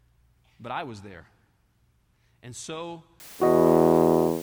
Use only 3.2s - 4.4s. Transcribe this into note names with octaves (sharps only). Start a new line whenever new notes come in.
E2 F#4 D#5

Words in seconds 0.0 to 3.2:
but I was there. And so